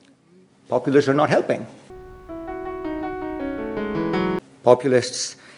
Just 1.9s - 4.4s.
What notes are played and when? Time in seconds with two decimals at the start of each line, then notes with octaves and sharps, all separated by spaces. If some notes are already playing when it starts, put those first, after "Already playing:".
Already playing: F#4
2.29 E4
2.48 F#4
2.65 F#4
2.84 D#4
3.03 F#4
3.21 D#4
3.40 C#4
3.58 A3
3.77 G#3
3.95 E3
4.13 F#3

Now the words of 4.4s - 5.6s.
Populists